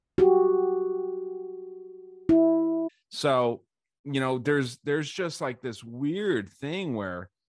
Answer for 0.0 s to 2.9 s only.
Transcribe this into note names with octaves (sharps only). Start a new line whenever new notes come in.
F#4 G4
E4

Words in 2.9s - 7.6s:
So, you know, there's there's just like this weird thing where,